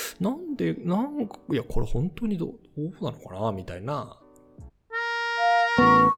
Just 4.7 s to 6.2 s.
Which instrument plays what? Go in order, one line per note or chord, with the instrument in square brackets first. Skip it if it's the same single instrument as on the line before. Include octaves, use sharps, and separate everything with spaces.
[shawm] A#4
[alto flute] F5
[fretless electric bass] A1 B3 [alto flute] C#6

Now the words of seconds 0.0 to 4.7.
なんで、なんか、いや、これ本当にどうどうなのかな、みたいな、